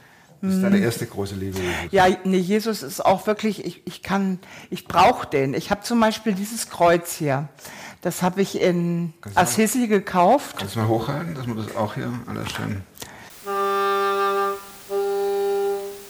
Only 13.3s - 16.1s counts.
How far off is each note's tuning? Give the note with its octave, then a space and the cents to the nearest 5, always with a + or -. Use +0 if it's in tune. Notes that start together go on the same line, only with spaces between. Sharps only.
G3 +15
G3 +30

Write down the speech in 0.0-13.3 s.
Das ist deine erste große Liebe. Jesus. Ja, nee, Jesus ist auch wirklich, ich, ich kann, ich brauche den. Ich habe zum Beispiel dieses Kreuz hier. Das habe ich in Assisi gekauft. Kannst du mal hochhalten, dass wir das auch hier alles schön.